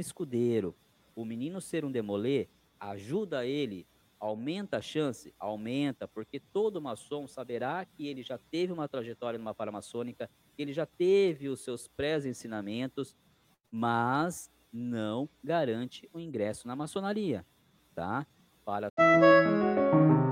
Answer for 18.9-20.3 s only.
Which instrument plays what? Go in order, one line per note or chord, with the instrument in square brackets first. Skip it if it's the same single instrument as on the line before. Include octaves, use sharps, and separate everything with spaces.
[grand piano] E3 [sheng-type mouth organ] E5
[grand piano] E3
[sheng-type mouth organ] C#5
[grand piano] E3
G#3
F#4
C#4
D#3
C3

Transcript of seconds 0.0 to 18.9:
escudeiro, o menino ser um demolê, ajuda ele, aumenta a chance? Aumenta, porque todo maçom saberá que ele já teve uma trajetória numa paramaçônica, que ele já teve os seus pré-ensinamentos, mas não garante o ingresso na maçonaria, tá? Para